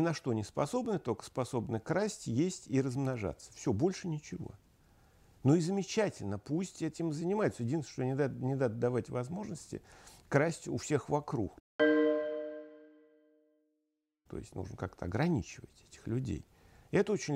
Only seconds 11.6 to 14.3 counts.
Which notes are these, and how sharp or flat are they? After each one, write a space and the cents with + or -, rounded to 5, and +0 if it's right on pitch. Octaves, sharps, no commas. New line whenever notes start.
D#4 -40 A#4 +0 D#5 -45